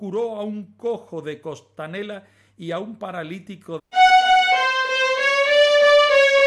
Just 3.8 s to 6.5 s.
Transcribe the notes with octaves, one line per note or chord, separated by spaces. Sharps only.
F#5
F#5
C5
C5
C#5
D5
D5
C#5